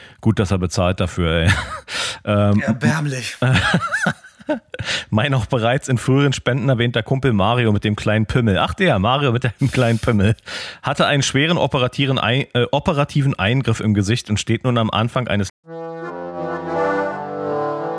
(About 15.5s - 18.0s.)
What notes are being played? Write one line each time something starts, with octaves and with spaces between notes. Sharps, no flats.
E3
F2 F4
E3
F4
E4
G2 D4
D3
A2
E3